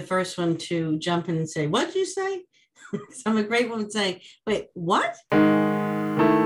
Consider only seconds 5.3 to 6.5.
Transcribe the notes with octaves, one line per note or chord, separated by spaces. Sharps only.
G#2 D#3 G#3
D#3 A3 E4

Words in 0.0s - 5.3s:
first one to jump in and say, "What did you say?" So I'm a great woman saying, "Wait, what?"